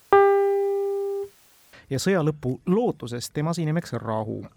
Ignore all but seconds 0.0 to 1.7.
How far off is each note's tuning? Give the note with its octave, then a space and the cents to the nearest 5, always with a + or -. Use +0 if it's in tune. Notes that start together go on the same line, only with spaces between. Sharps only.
G4 +25